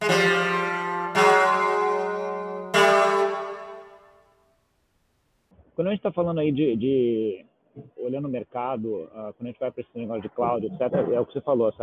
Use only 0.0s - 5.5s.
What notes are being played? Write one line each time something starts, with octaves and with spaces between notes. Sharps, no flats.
G#3
F3 G3
F#3 G#3
G3 A3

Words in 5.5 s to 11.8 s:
Quando a gente está falando aí de, de, olhando o mercado, uh, quando a gente vai para esse negócio de cloud, etc., é o que você falou, você